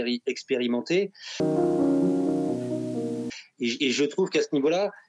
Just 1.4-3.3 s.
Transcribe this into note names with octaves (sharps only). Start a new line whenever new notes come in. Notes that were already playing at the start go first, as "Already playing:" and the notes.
Already playing: D#3 F#3 C#4
F4
C#4
F#3
D#3
B2
D#4
A#3